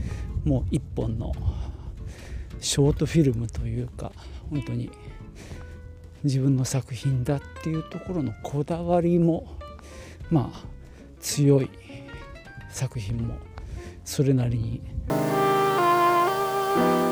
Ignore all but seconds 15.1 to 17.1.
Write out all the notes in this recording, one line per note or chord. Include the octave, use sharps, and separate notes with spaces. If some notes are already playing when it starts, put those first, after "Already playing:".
Already playing: C3 D#3 G#3 D4
G4
F4
G4
F3 B3 D#4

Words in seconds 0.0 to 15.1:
もう一本のショートフィルムというか本当に自分の作品だっていうところのこだわりもまあ強い作品もそれなりに